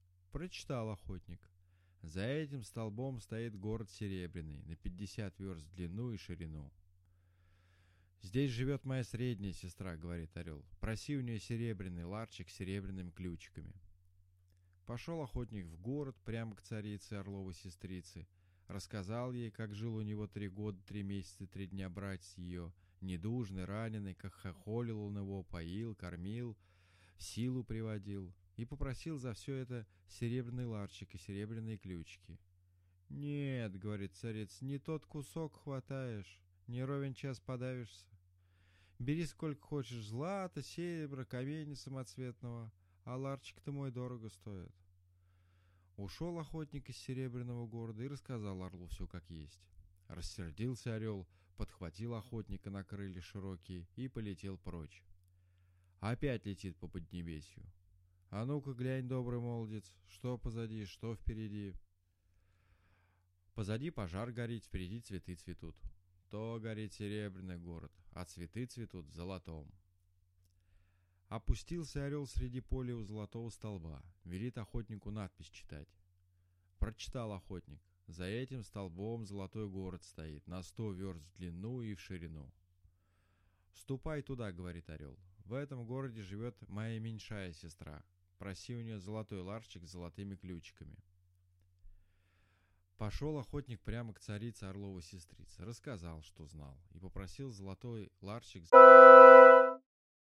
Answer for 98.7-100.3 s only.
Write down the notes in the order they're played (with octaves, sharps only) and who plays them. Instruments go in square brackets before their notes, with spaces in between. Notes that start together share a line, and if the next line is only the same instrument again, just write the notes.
[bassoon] C4 [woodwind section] B4 E5